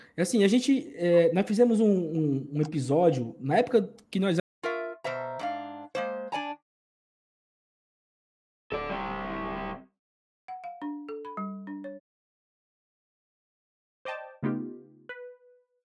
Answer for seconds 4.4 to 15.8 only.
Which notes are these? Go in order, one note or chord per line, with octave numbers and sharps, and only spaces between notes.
F4 A#4 E5
B2 C5 E5 A#5
G#2 D4 F5
G#3 A#3 C5
D4 D5 G#5 A#5
D1 A4 D5
G3 C4
F#5
F5
D4
A4
B5
G3
D4
C#5
C5 D5 D#5 G5 A5
C#3 A3 B3 D#4 F4 G4
B4